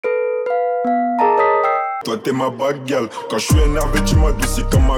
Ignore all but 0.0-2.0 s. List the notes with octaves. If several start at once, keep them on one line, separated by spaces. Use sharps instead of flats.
A4 B4 D7
B4 F5
B3 F5
G#4 A#4 D#5 A5 A#5
A#4 C#5 D#5 D#6 B6
G5 E6 C7